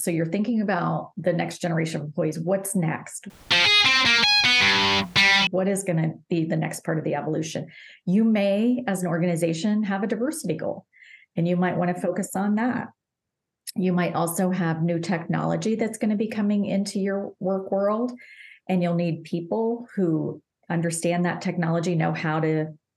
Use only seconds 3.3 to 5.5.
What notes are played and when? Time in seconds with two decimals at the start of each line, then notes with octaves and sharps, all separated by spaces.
3.51 F3
3.64 G#4
3.85 C4
4.06 A#3
4.23 G#5
4.45 B3
4.61 G2
5.16 G3